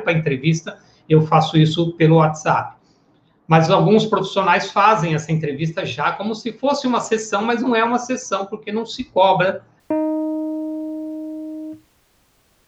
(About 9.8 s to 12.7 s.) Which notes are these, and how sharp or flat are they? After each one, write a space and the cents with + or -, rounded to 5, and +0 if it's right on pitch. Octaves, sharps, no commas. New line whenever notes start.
D#4 +0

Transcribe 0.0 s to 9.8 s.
para entrevista, eu faço isso pelo WhatsApp. Mas alguns profissionais fazem essa entrevista já como se fosse uma sessão, mas não é uma sessão, porque não se cobra